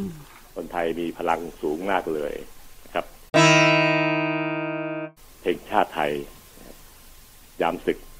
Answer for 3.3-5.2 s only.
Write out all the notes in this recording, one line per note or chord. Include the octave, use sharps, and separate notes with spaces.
D#3 E4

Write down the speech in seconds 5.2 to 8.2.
เพลงชาติไทยยามศึก